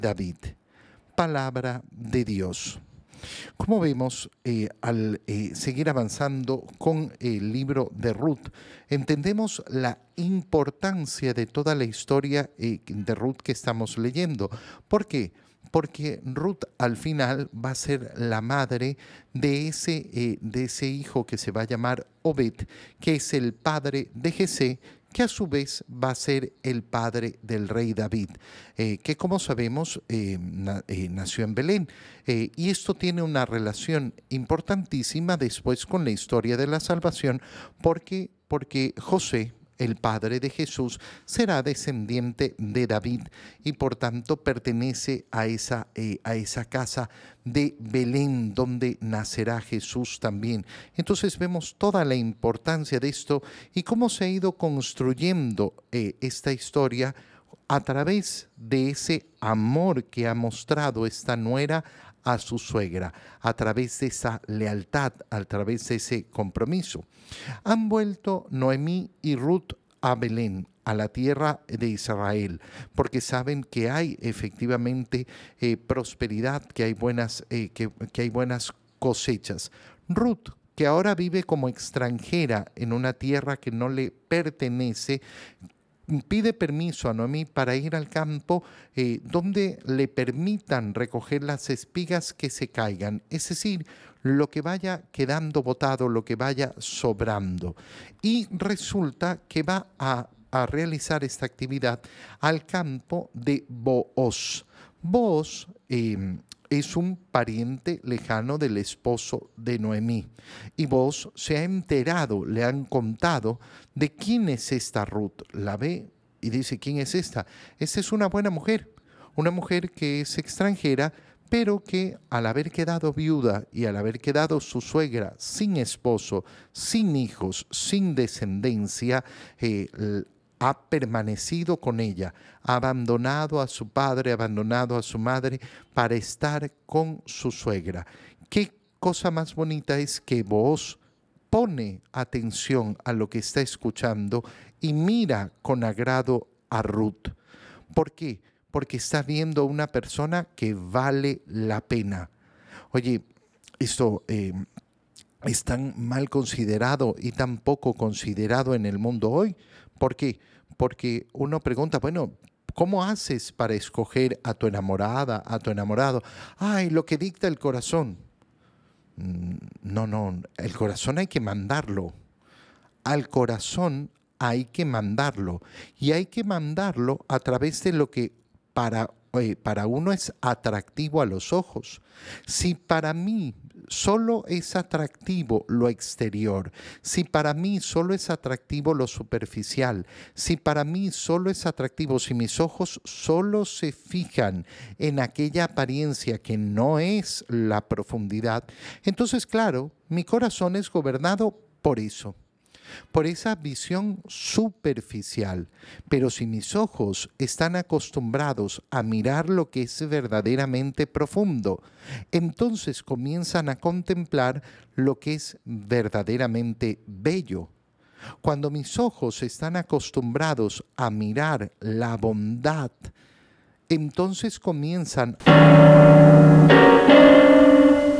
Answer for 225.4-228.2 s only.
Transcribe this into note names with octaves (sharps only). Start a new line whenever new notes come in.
D3 D#3 F#3 C#4 D4 D5
C#4 F#4 G4 A#4 B4 C#5
C#4 D4 C5 D#5